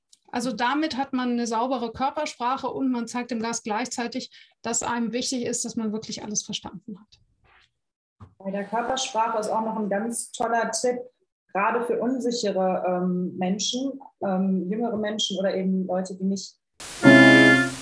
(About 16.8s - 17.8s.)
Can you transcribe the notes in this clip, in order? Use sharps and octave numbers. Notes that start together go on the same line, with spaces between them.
C3 G#3 C#4 E4 F4